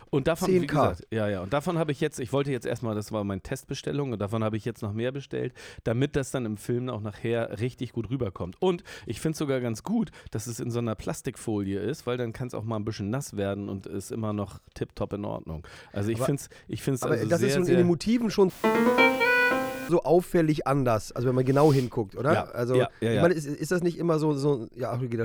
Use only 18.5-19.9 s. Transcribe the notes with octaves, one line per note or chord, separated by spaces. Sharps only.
A3
A#3
B3
C4 A#4
A#4
B4
C4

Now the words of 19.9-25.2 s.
so auffällig anders, also wenn man genau hinguckt, oder? Ja, also, ja, ja, ich meine, ist, ist das nicht immer so, so ja, da